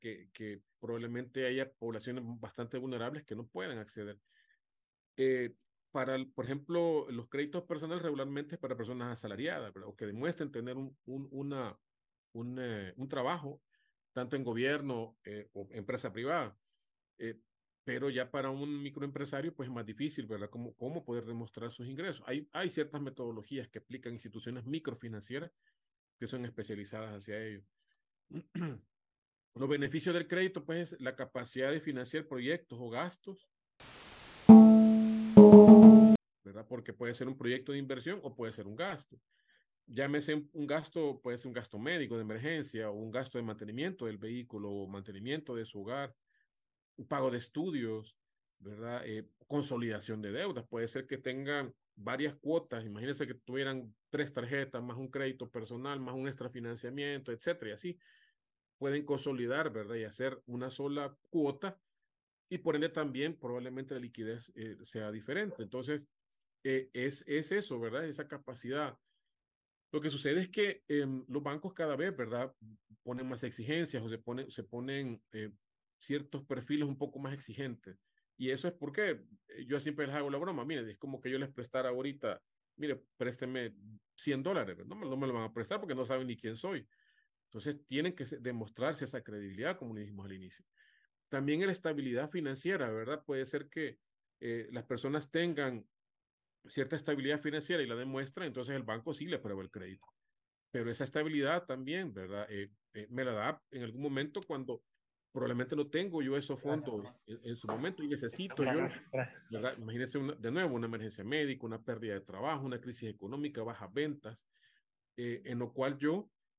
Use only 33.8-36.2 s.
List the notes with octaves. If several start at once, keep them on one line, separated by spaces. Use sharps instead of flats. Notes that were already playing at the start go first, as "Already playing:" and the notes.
A3
G#3
G#3
A3
A3